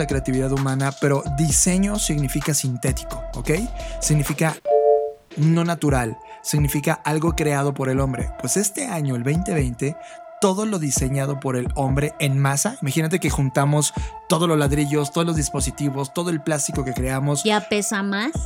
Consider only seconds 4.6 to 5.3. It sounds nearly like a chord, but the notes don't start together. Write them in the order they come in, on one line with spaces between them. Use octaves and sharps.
D5 F5 A4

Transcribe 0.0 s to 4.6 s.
la creatividad humana, pero diseño significa sintético, ¿ok? Significa